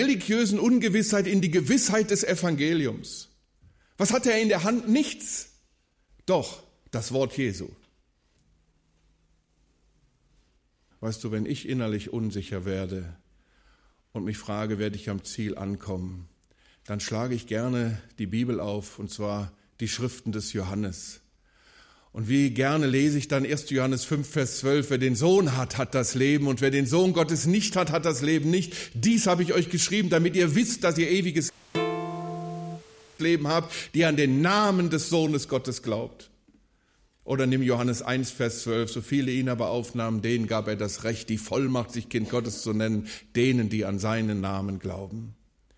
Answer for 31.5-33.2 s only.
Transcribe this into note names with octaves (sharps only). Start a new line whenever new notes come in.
E3 E4 F4 A4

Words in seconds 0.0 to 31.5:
religiösen Ungewissheit in die Gewissheit des Evangeliums. Was hat er in der Hand? Nichts. Doch das Wort Jesu. Weißt du, wenn ich innerlich unsicher werde und mich frage, werde ich am Ziel ankommen, dann schlage ich gerne die Bibel auf, und zwar die Schriften des Johannes. Und wie gerne lese ich dann 1. Johannes 5, Vers 12, wer den Sohn hat, hat das Leben, und wer den Sohn Gottes nicht hat, hat das Leben nicht. Dies habe ich euch geschrieben, damit ihr wisst, dass ihr ewiges